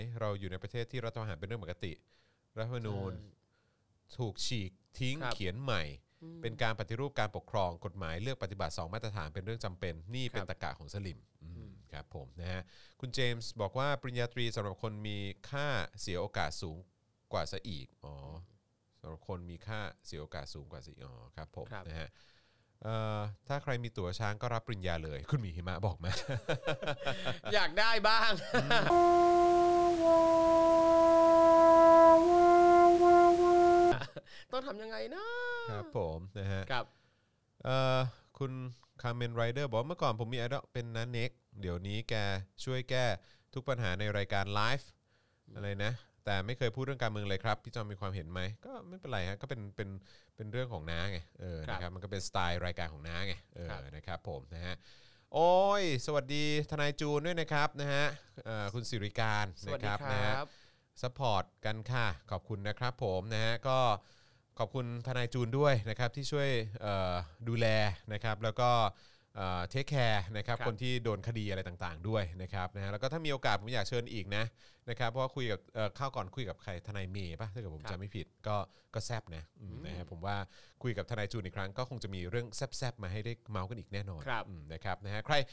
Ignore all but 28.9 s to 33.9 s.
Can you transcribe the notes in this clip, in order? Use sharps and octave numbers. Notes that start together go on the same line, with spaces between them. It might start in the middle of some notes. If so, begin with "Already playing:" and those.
Already playing: F4
E4
F4
F4
F4